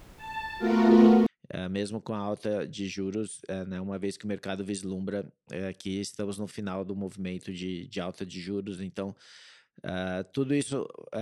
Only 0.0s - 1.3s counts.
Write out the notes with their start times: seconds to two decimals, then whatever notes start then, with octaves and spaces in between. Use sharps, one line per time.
0.17 A5
0.59 A3 B3 F4 F#4 A#4